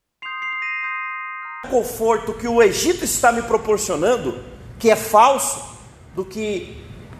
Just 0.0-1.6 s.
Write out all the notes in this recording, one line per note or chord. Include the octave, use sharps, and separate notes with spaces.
C6 D#6 G6 C7 F7
C7 F7
C7
A#6 D#7
C6 D#6 G6
A#5 F6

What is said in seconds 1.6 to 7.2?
conforto que o Egito está me proporcionando, que é falso, do que